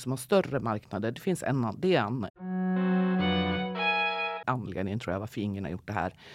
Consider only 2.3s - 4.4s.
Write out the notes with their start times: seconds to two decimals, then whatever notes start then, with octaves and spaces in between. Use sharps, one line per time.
2.40 F#3
2.76 C4 F#4
3.19 F2 D3 B4 F#5
3.75 A#4 E5 G#5 D#7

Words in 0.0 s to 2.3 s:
som har större marknader. Det finns en, det är en